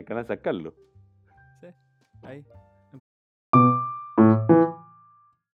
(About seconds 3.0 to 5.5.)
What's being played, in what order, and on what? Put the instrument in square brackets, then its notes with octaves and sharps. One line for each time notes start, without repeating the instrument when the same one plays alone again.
[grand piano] B2 D6
A2
E3